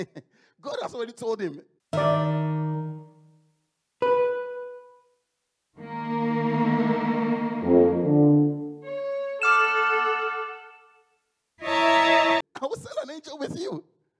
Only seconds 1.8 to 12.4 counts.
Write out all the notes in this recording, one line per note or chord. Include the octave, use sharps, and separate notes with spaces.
D#3 D5 E5
B4
D#3 A#3
F2
D3
C#5
A4 F#5 D6 F6 E7
E4 C#5 D#5 E5 A5 A#5